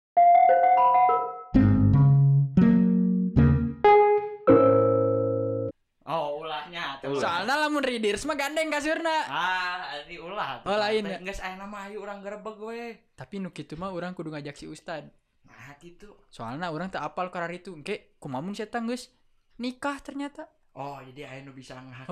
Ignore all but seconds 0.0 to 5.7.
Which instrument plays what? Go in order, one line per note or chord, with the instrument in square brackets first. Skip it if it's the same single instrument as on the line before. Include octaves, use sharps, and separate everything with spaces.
[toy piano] F5
F#5
C5
F#5
B5
F#5
A#4
[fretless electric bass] G1 G#2 C4
C#3
F#3 A#3
D#2 C#3 A#3
[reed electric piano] G#4
A2 C#4 E4 A#4 C5 E6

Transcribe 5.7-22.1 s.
oh ulahnya Ulah. soalnya lamun readers mah gandeng kasurna ah di ulah Oh, lain ya? geus aya nama ayu urang gerebeg we tapi nu kitu mah urang kudu ngajak si ustad nah gitu soalnya orang tak apal karar itu. Engke kumamun saya geus nikah ternyata. Oh jadi aya nu bisa Oh,